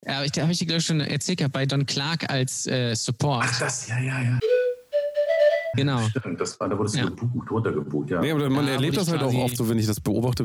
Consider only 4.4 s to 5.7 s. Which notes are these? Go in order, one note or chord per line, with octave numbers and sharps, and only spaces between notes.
A4
B4
D5
D5
E5
D5
E5